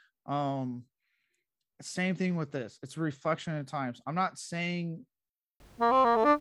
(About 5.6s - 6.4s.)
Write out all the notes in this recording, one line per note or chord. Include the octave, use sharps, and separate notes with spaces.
A#3
C4
A#3
A3
D4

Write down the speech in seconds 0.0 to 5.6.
Um, same thing with this. It's a reflection of times. I'm not saying,